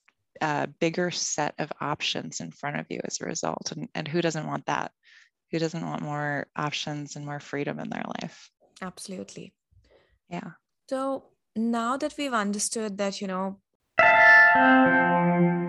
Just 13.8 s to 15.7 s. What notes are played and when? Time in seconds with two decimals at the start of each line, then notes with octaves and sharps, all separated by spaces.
13.99 E5 F5 A5
14.55 C4
14.86 F3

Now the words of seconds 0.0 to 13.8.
uh, bigger set of options in front of you as a result and, and who doesn't want that who doesn't want more options and more freedom in their life? Absolutely. Yeah. So now that we've understood that, you know,